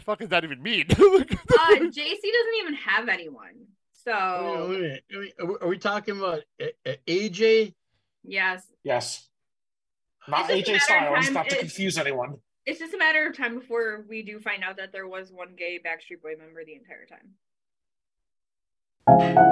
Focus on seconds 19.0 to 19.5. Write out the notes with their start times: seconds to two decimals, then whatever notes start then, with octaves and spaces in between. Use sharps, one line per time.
19.07 C#3 F3 F5 G#5
19.37 F#5